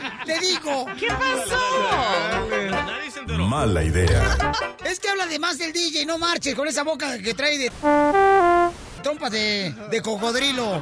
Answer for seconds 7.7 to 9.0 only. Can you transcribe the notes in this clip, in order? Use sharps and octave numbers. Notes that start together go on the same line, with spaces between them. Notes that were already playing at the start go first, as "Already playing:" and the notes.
D4
G4
F4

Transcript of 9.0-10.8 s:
trompa de, de cocodrilo.